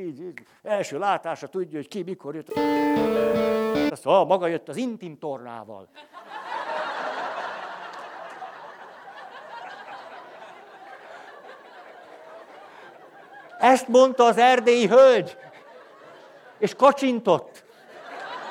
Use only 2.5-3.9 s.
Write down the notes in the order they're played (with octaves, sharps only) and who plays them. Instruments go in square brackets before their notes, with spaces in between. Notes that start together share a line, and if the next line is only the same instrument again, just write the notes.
[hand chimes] A4
[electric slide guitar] D4 [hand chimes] A#4
[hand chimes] A4
[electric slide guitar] A3 [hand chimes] A#4
[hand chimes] A#4 D5
[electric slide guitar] A3
D4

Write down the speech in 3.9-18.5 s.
azt ah, maga jött az intim tornával. Ezt mondta az erdélyi hölgy, és kacsintott.